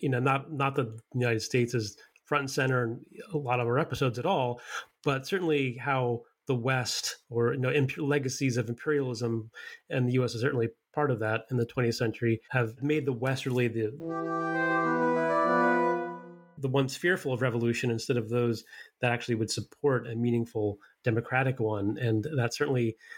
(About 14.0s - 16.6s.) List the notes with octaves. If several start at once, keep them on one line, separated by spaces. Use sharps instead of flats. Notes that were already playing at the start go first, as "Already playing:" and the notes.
Already playing: E3
G4
G4
G5
C5
G4
B3
B4
E4
D5
F3 B3
B4